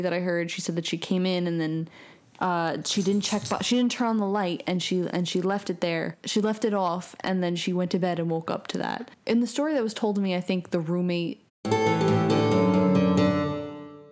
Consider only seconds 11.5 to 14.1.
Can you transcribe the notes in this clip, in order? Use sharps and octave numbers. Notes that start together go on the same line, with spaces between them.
A2
A4
E3
G4
A2
D3 A4
F#2
F#2
D3
D3